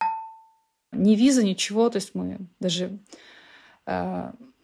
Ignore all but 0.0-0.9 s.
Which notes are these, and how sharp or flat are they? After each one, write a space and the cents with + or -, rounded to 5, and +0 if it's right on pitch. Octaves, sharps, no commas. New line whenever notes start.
A5 +20